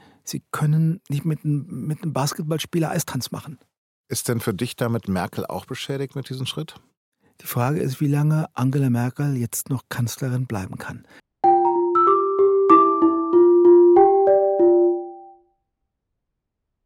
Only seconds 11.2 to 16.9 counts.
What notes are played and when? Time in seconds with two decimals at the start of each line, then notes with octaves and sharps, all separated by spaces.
11.44 F4 G5
11.65 A#5
11.76 F4
11.95 E6
12.07 G4 D6
12.39 G4
12.70 E4 D6
13.02 E4
13.33 F4
13.65 F4
13.96 G4 G5
14.27 D5
14.59 F4